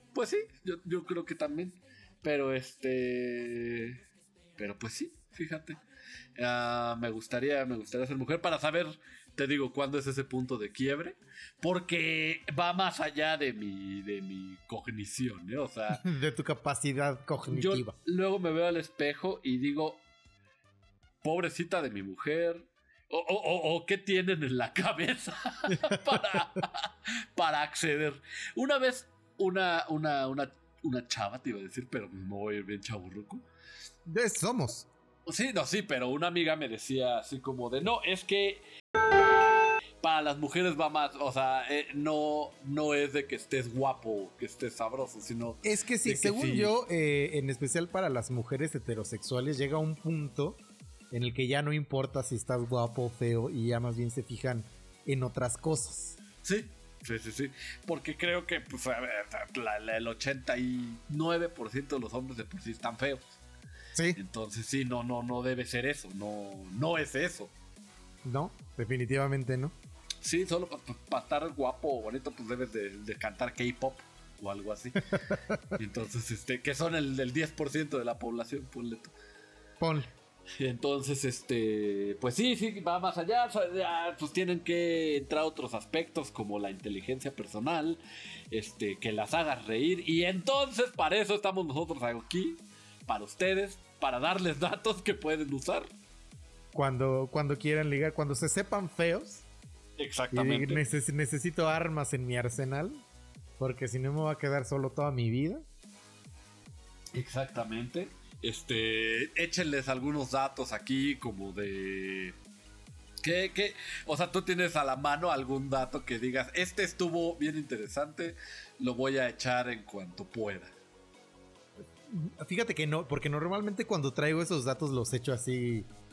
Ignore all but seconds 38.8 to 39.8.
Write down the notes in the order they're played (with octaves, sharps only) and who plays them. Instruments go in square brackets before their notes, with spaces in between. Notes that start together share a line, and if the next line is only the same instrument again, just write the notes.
[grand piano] A4 [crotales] G6
[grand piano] G4
[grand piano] A4 [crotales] G6
[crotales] E7
G6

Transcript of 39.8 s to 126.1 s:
para las mujeres va más, o sea, eh, no, no es de que estés guapo, que estés sabroso, sino... Es que sí, que según sí. yo, eh, en especial para las mujeres heterosexuales, llega un punto en el que ya no importa si estás guapo o feo y ya más bien se fijan en otras cosas. Sí, sí, sí, sí. Porque creo que pues, a ver, la- la- el 89% de los hombres de por sí están feos. Sí, Entonces sí, no, no, no debe ser eso, no, no es eso. no, definitivamente no. Sí, solo para estar guapo o bonito, pues debes de, de cantar K-pop o algo así. Entonces, este, que son el del 10% de la población, ponle. Pon. Entonces, este, pues sí, sí, va más allá. Pues tienen que entrar otros aspectos como la inteligencia personal, este, que las hagas reír. Y entonces, para eso estamos nosotros aquí, para ustedes, para darles datos que pueden usar. Cuando, cuando quieran ligar, cuando se sepan feos Exactamente. digan, "Neces- necesito armas en mi arsenal, porque si no me va a quedar solo toda mi vida. Exactamente. Este, échenles algunos datos aquí como de... ¿Qué, qué? O sea, tú tienes a la mano algún dato que digas, este estuvo bien interesante, lo voy a echar en cuanto pueda. Fíjate que no, porque normalmente cuando traigo esos datos los echo así,